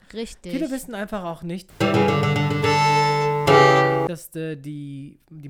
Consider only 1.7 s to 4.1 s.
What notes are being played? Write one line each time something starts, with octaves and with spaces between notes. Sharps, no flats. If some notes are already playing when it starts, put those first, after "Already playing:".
E3 G3
C#3 E3
D3
D3
D3
D3
D3 A4
C#3 E3 G4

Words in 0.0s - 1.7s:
Richtig. Viele wissen einfach auch nicht,